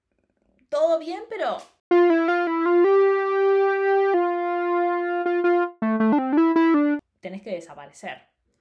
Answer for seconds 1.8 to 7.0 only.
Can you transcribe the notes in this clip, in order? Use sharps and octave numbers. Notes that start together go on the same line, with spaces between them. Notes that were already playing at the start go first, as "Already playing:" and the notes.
F4
E4
F4
E4
F4
G4
F4
F4
F4
A3
A3
D4
C4
D4
E4
E4
D4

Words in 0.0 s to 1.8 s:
todo bien, pero